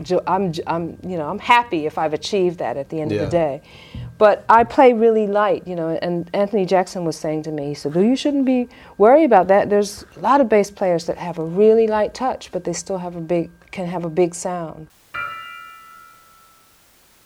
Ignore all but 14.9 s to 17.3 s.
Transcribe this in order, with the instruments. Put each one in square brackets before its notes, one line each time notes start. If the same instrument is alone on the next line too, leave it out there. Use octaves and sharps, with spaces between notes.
[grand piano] E6 F6 A6 B6 D7 F7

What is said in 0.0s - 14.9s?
I'm I'm you know I'm happy if I've achieved that at the end Yeah. of the day, but I play really light, you know. And Anthony Jackson was saying to me, he said, "Well, you shouldn't be worried about that. There's a lot of bass players that have a really light touch, but they still have a big can have a big sound.